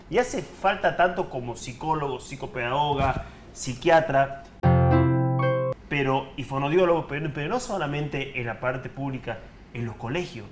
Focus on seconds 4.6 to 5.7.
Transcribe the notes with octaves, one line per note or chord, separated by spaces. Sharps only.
F2 C3 C4
C4 E4
C5 C#6